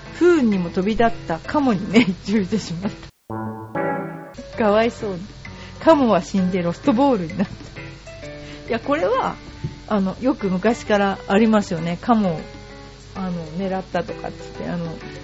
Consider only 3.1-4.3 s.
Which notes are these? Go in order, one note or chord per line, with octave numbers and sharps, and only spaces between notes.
A2
E3 G3 C#4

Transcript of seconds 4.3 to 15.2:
た。かわいそうに。カモは死んでロストボールになった。いやこれはあのよく昔からありますよね。カモあの狙ったとかっつって。あの